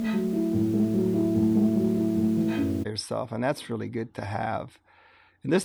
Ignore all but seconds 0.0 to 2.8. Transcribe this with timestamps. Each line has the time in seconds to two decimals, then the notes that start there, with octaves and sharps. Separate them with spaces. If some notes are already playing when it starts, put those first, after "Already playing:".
Already playing: A3
0.13 F#3
0.33 E4
0.53 A2
0.74 A3
0.93 F#3
1.14 E4
1.35 A2
1.55 A3
1.75 F#3
1.95 E4
2.16 A2
2.36 E3
2.57 F#2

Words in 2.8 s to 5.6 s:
yourself, and that's really good to have. And this